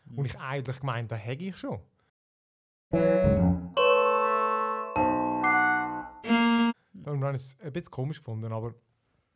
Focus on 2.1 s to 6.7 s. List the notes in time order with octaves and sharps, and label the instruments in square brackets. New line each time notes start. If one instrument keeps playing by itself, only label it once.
[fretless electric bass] E3 [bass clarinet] F#3
[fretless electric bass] C#2 G#2 D#3
F2 C#4
[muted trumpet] A3 [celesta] B4 C#5 [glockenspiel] C6 C#6 E7
[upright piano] B1 C5 [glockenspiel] A5
[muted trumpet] F#5 [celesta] D6 C7
[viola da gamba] A#3